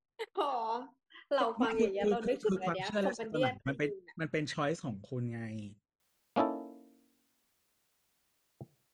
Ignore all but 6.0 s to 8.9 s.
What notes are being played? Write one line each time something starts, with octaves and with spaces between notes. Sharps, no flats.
A#3 C#4 D#4 E4 A4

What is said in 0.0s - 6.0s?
อ๋อเราฟังอย่างเงี้ยเรานึกถึงคืออันเนี้ยความคเชื่ออมและเมดี้มันเป็นจีนอะมันเป็นช้อยส์ของคุณไง